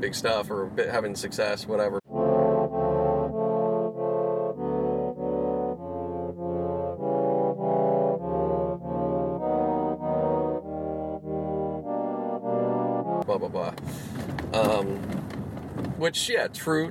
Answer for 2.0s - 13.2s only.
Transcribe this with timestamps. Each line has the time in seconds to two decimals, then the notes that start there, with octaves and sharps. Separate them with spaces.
2.07 D2 C#3 F3 A3 C4
2.68 D2 C#3 F3 A3 C4
3.29 C#3 F3 A3
3.90 C#3 F3 A3
4.50 D2 D3 F#3 B3
5.11 D2 D3 F#3 B3
5.71 F2 C#3 F3
6.32 F2 C#3 F3
6.93 C#3 E3 G3
7.53 C#3 E3 G3
8.15 D#2 C#3 F3
8.75 D#2 C#3 F3
9.36 D#2 D#3 F#3 B3 D#4
9.96 D#2 D#3 F#3 B3 D#4
10.57 D#2 D#3 G3
11.18 D#2 D#3 G3
11.79 B2 G3 A#3 D4
12.40 B2 G3 A#3 D4
13.00 C#3 F3 G#3 C#4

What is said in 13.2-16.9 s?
blah, blah, blah. Um, which, yeah, true,